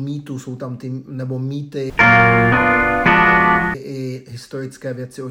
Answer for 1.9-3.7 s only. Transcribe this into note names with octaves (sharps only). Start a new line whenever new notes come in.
A#2 F#3 A#3 F4 A#4
B3 D4 F4
F3 G#3 B3 D4 F#4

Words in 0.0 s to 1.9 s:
mýtů, jsou tam ty, nebo mýty